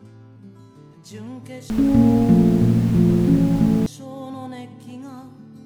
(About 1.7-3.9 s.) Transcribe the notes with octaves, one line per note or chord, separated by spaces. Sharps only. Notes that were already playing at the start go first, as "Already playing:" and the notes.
Already playing: A3
C#4
A#2 A#3
F3 A3
A#2
F3 A3
E3 C#4
A3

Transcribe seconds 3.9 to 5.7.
勝の熱気が